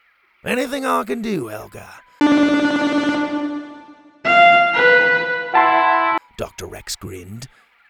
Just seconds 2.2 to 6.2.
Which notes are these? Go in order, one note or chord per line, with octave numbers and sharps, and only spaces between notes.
D4
F5
B4
E4 F#5 A5 C6